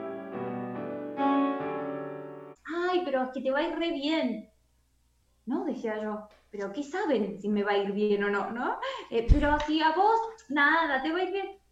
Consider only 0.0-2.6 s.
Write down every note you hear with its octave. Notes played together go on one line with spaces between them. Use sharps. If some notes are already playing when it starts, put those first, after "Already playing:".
Already playing: A2 G3 C#4 E4 G4
B2 G3 B3 F#4
E3 A3 D4
A3 C#4 D4 F#4 C#5
D3 F#3 C#4 G4 D5